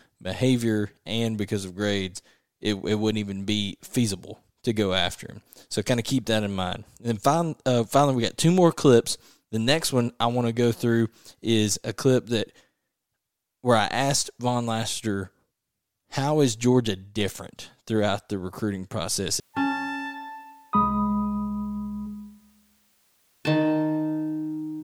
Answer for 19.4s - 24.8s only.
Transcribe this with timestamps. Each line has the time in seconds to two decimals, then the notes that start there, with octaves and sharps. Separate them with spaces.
19.56 C#4 A5
20.73 C2 G#3 B5 D#6
23.45 D#3 A5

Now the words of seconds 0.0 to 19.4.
behavior and because of grades it, it wouldn't even be feasible to go after him. So kind of keep that in mind. And then finally, uh, finally, we got two more clips. The next one I want to go through is a clip that where I asked Von Lassiter, how is Georgia different throughout the recruiting process?